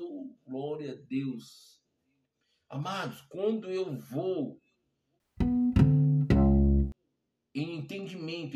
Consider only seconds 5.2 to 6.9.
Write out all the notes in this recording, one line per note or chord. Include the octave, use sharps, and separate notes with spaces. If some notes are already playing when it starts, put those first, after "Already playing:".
B3
D3 C4
C#2